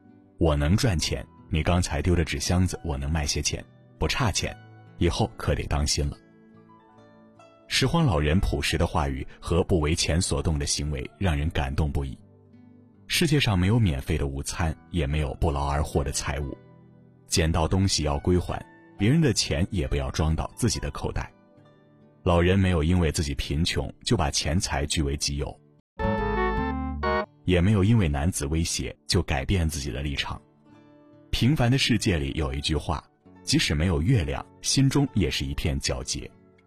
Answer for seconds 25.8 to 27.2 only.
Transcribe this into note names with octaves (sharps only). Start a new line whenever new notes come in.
F2 G#2 F#3 A4
G#1 C#3
F#4
D2 C4
G#3 F#4 A#4 C#6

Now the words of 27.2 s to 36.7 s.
也没有因为男子威胁就改变自己的立场。平凡的世界里有一句话：即使没有月亮，心中也是一片皎洁。